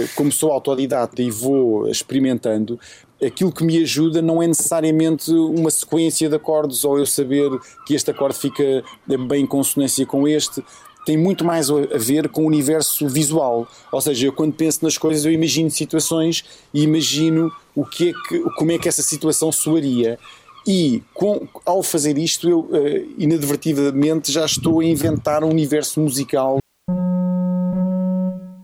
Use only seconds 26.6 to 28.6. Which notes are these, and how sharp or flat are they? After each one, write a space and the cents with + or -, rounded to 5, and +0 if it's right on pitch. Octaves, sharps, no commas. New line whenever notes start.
F#3 -40
F#3 +0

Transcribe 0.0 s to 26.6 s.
como sou autodidata e vou experimentando, aquilo que me ajuda não é necessariamente uma sequência de acordes ou eu saber que este acorde fica bem em consonância com este. Tem muito mais a ver com o universo visual. Ou seja, eu quando penso nas coisas, eu imagino situações e imagino o que é que, como é que essa situação soaria. E com- ao fazer isto, eu eh, inadvertidamente já estou a inventar um universo musical